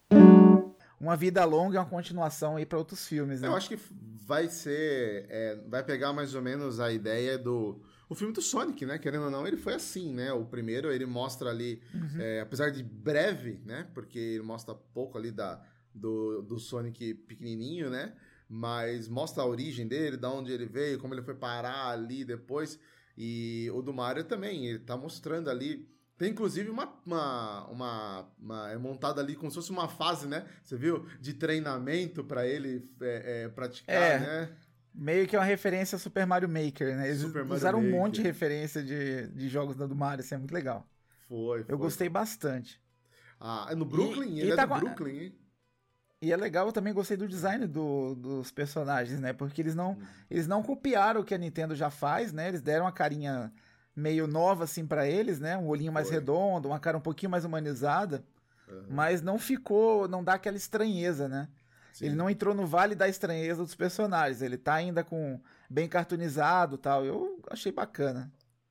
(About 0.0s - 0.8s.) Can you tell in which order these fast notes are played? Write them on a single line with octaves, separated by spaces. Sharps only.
G#3 D4 F#3